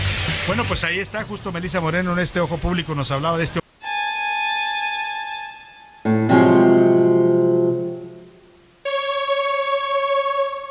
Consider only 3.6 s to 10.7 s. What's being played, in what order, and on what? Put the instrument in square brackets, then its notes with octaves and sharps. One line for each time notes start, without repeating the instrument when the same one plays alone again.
[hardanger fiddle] G#5 A5
[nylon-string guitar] A2
C3 F3 F#3 G#3
[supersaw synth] C#5 C#6